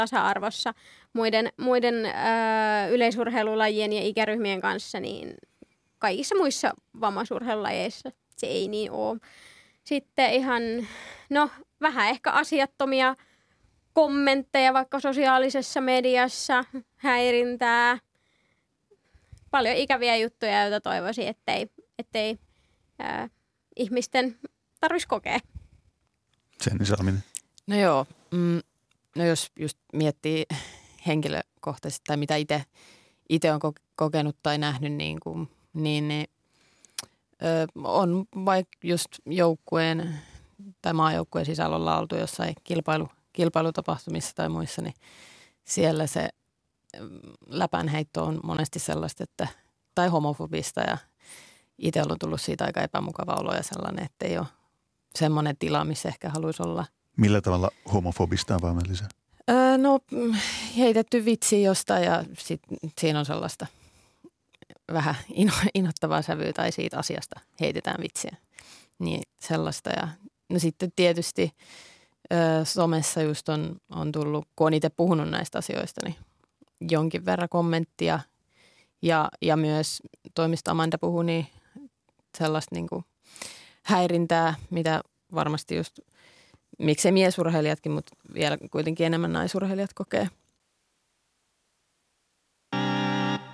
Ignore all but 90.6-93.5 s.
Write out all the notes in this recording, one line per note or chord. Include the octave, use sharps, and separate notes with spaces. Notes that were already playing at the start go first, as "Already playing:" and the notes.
C3 G3 D4 G#5 A#5 F6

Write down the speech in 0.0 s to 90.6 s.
tasa-arvossa muiden, muiden ö, yleisurheilulajien ja ikäryhmien kanssa, niin kaikissa muissa vammaisurheilulajeissa se ei niin ole. Sitten ihan, no vähän ehkä asiattomia kommentteja vaikka sosiaalisessa mediassa, häirintää, paljon ikäviä juttuja, joita toivoisin, ettei, ettei ää, ihmisten tarvitsisi kokea. Senni Salminen. No joo, mm, no jos just miettii henkilökohtaisesti tai mitä itse itse on kokenut tai nähnyt, niin, kuin, niin, niin ö, on vaikka just joukkueen tai maajoukkueen sisällä ollaan oltu jossain kilpailu, kilpailutapahtumissa tai muissa, niin siellä se läpänheitto on monesti sellaista, että, tai homofobista ja itse on tullut siitä aika epämukava olo ja sellainen, että ei ole semmoinen tila, missä ehkä haluaisi olla. Millä tavalla homofobista on vaan lisää? Öö, no heitetty vitsi jostain ja sit, siinä on sellaista vähän ino, inottavaa sävyä tai siitä asiasta heitetään vitsiä. Niin sellaista ja no sitten tietysti somessa just on, on tullut, kun on itse puhunut näistä asioista, niin jonkin verran kommenttia ja, ja myös toimista Amanda puhui, niin sellaista niin kuin häirintää, mitä varmasti just, miksei miesurheilijatkin, mutta vielä kuitenkin enemmän naisurheilijat kokee,